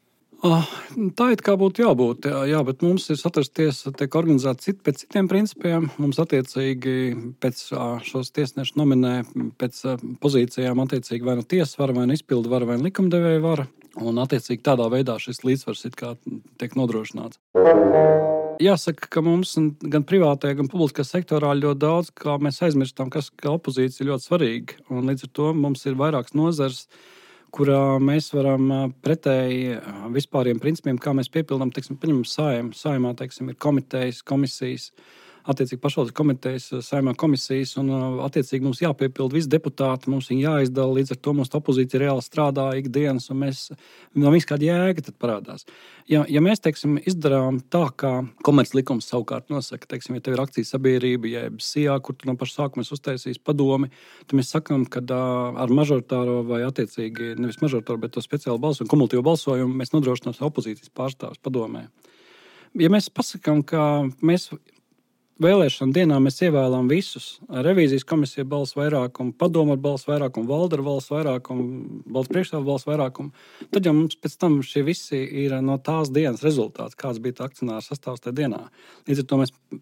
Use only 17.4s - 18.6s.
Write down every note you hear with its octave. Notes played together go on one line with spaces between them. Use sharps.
F#2
E3
G#2
G2
D#3